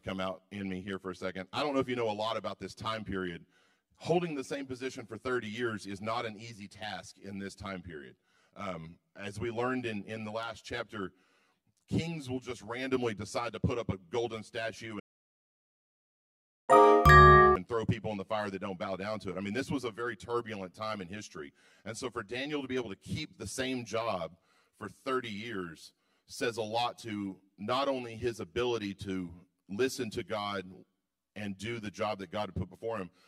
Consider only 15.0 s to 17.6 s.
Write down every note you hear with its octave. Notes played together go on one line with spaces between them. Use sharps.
A#3 D#4 G#4 C5 F5 A#5 D6 D#6
D2 G#3 F#4 D6 G#6 A#6